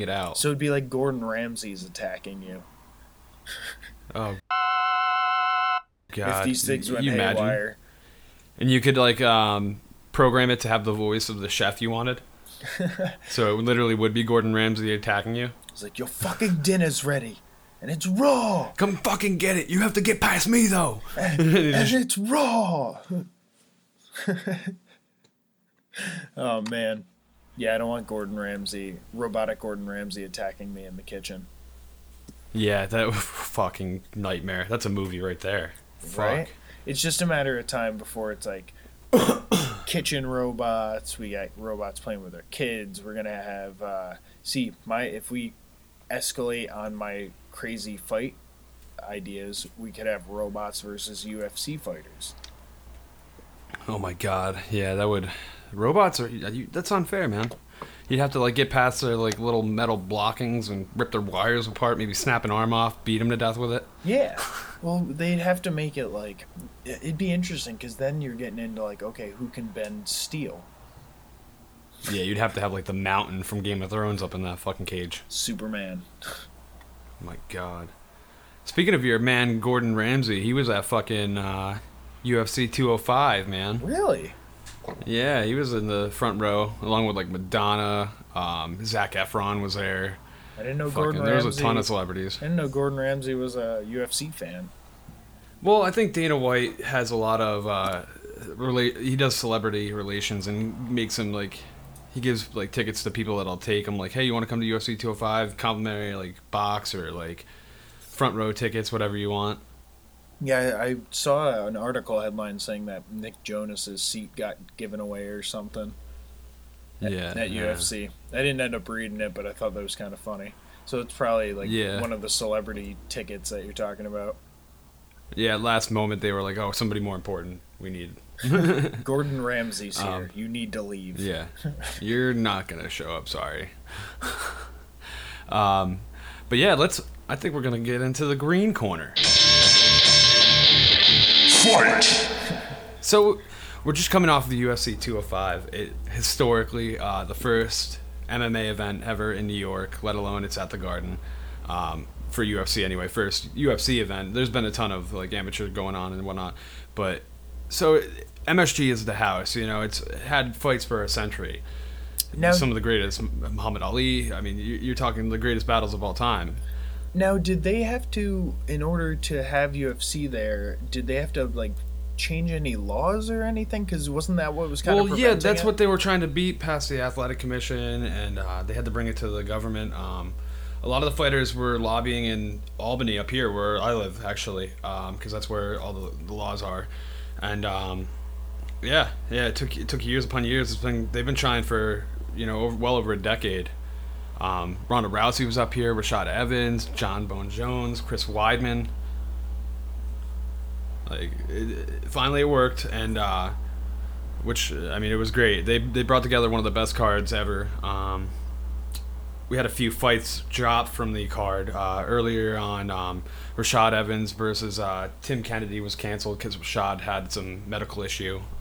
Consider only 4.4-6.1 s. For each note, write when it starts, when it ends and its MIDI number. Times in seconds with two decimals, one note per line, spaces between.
4.51 5.78 78
4.51 5.78 84
4.51 5.78 88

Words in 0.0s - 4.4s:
it out. So it'd be like Gordon Ramsay's attacking you oh